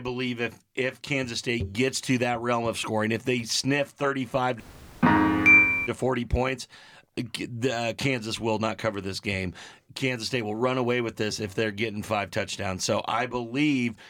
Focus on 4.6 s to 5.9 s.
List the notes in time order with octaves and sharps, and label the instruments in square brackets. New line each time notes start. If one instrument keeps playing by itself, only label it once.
[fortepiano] F2 G#2
[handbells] D7